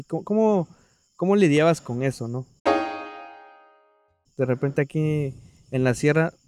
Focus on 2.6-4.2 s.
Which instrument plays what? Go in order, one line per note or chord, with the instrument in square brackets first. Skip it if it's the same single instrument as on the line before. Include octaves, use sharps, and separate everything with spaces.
[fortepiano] D#4 G#4 C#5 D#5 F5 G5